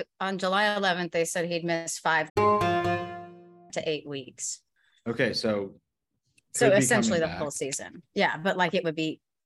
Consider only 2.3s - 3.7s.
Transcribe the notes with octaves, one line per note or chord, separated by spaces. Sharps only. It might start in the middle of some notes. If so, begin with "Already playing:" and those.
G#3
F3
F3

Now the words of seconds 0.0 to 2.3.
on July 11th. They said he'd miss five